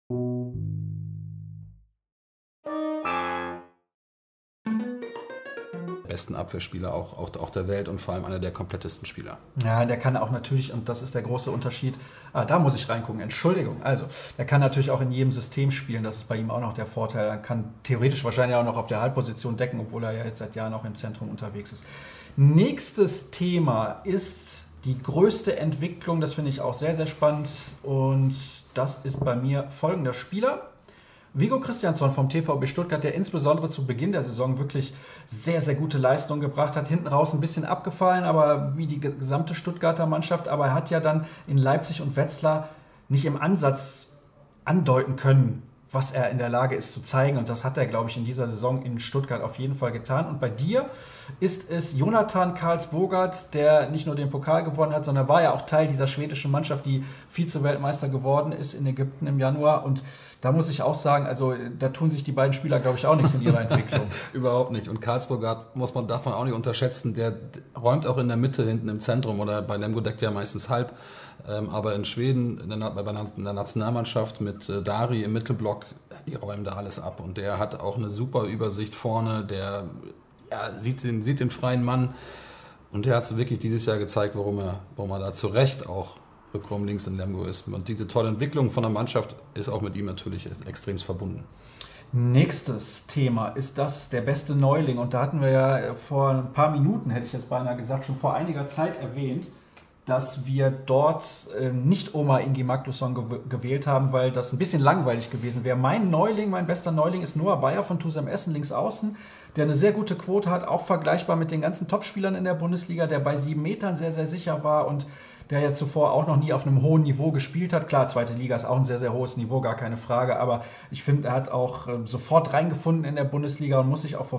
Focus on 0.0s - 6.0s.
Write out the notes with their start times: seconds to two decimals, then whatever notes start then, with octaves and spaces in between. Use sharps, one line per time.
0.10 B2
0.54 G#1
2.66 D#4 D5
3.05 F2 G#5 D6 E6
4.66 A3
4.80 B3
5.02 A#4
5.16 A#5
5.30 C5
5.46 C#5
5.57 A#4
5.73 F3
5.88 F#4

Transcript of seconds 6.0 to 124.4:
besten Abwehrspieler auch, auch, auch der Welt und vor allem einer der komplettesten Spieler. Ja, der kann auch natürlich, und das ist der große Unterschied, ah, da muss ich reingucken, Entschuldigung. Also, der kann natürlich auch in jedem System spielen, das ist bei ihm auch noch der Vorteil. Er kann theoretisch wahrscheinlich auch noch auf der Halbposition decken, obwohl er ja jetzt seit Jahren auch im Zentrum unterwegs ist. Nächstes Thema ist die größte Entwicklung, das finde ich auch sehr, sehr spannend und das ist bei mir folgender Spieler. Vigo Christiansson vom TVB Stuttgart, der insbesondere zu Beginn der Saison wirklich sehr, sehr gute Leistungen gebracht hat. Hinten raus ein bisschen abgefallen, aber wie die gesamte Stuttgarter Mannschaft. Aber er hat ja dann in Leipzig und Wetzlar nicht im Ansatz andeuten können, was er in der Lage ist zu zeigen. Und das hat er, glaube ich, in dieser Saison in Stuttgart auf jeden Fall getan. Und bei dir ist es Jonathan Karlsbogart, der nicht nur den Pokal gewonnen hat, sondern war ja auch Teil dieser schwedischen Mannschaft, die Vize-Weltmeister geworden ist in Ägypten im Januar. Und da muss ich auch sagen, also da tun sich die beiden Spieler, glaube ich, auch nichts in ihrer Entwicklung. Überhaupt nicht. Und Karlsbogart muss man davon auch nicht unterschätzen. Der räumt auch in der Mitte hinten im Zentrum oder bei Lemgo deckt ja meistens halb. Ähm, aber in Schweden, in der Nationalmannschaft mit äh, Dari im Mittelblock, die räumen da alles ab. Und der hat auch eine super Übersicht vorne, der ja, sieht, den, sieht den freien Mann. Und der hat wirklich dieses Jahr gezeigt, warum er, warum er da zu Recht auch Rückraum links in Lemgo ist. Und diese tolle Entwicklung von der Mannschaft ist auch mit ihm natürlich extrem verbunden. Nächstes Thema ist das der beste Neuling. Und da hatten wir ja vor ein paar Minuten, hätte ich jetzt beinahe gesagt, schon vor einiger Zeit erwähnt, dass wir dort äh, nicht Oma Ingi Magnusson gew gewählt haben, weil das ein bisschen langweilig gewesen wäre. Mein Neuling, mein bester Neuling ist Noah Bayer von Tusem Essen links außen, der eine sehr gute Quote hat, auch vergleichbar mit den ganzen Topspielern in der Bundesliga, der bei sieben Metern sehr, sehr sicher war und der ja zuvor auch noch nie auf einem hohen Niveau gespielt hat. Klar, zweite Liga ist auch ein sehr, sehr hohes Niveau, gar keine Frage, aber ich finde, er hat auch äh, sofort reingefunden in der Bundesliga und muss sich auch vor